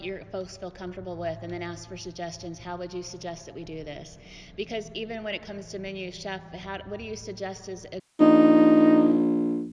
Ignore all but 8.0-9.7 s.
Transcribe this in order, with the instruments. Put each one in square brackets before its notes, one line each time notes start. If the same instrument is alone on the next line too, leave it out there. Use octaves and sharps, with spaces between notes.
[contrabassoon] A#1 [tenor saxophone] D#4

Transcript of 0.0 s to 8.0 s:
your folks feel comfortable with and then ask for suggestions. How would you suggest that we do this? Because even when it comes to menu, chef, how, what do you suggest is a